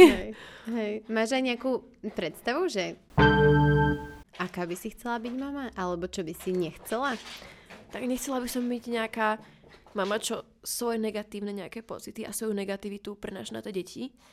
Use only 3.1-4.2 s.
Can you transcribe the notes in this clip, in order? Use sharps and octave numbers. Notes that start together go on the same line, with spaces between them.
C2 D3 A4 G6